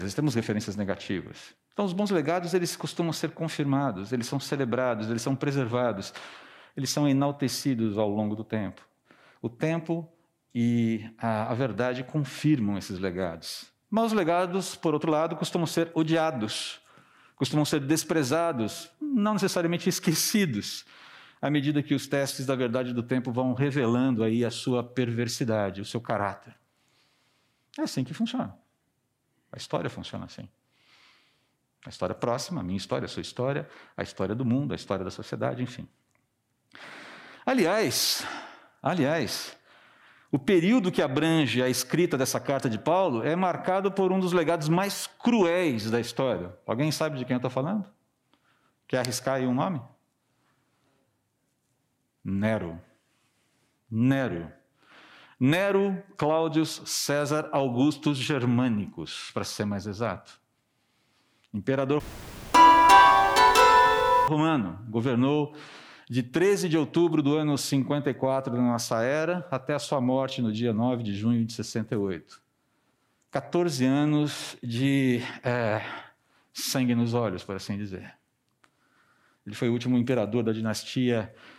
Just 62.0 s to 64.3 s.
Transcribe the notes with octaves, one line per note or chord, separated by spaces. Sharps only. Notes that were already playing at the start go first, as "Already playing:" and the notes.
E4 D5 F5 B5
G4 C#5 D5 A5
A4 F#5 B5
A4 B4 C5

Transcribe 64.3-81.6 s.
romano, governou de 13 de outubro do ano 54 da nossa era até a sua morte no dia 9 de junho de 68. 14 anos de é, sangue nos olhos, por assim dizer. Ele foi o último imperador da dinastia